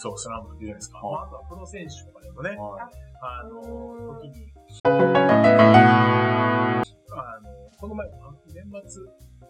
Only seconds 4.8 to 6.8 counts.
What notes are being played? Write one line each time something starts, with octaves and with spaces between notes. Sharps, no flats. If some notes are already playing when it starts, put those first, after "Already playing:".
C#3 B4
F#3 B4
C#4 C#5
A2 D#5
B3 E5
A2 E5
B2 F#5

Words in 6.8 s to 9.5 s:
あの、この前、年末、